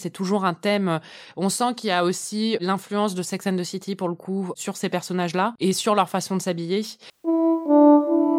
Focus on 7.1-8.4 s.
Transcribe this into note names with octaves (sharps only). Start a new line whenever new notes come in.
E4
D4
E4